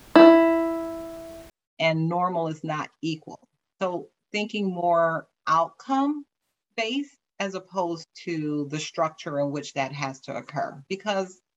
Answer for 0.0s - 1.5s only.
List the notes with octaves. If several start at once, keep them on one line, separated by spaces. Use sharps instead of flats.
E4